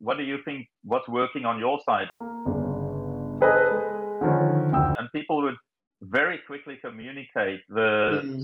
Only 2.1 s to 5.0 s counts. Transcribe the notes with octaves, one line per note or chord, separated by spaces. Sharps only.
A#3
G1 C#3 D4
G#4 A4 B4 C5 D#5 G#5
G#3
D3 D#3 F3 C#4
F#1 D2 G5 E6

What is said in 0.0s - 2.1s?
What do you think? What's working on your side?